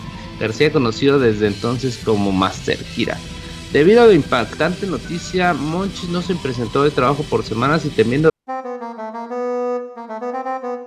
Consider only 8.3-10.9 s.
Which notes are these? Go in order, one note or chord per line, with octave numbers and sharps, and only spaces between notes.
C4
B3
A#3
A3
A#3
B3
A#3
A3
B3
C4
C4
B3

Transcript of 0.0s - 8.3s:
García conocido desde entonces como Master Kira. Debido a la impactante noticia, Monchis no se presentó de trabajo por semanas y temiendo